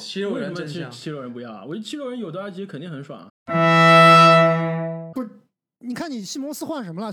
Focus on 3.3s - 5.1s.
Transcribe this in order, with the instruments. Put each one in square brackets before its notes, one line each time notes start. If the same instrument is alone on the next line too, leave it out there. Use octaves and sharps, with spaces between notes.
[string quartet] E3 [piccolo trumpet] E5